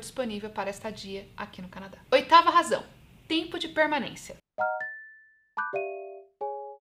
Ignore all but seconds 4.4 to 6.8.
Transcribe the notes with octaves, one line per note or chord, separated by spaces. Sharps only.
D#5 F#5 A#5 F6
A6
A5 B5 D6 F#6 G6
G4 D5 E5 F5 D#7
G#4 C#5 G#5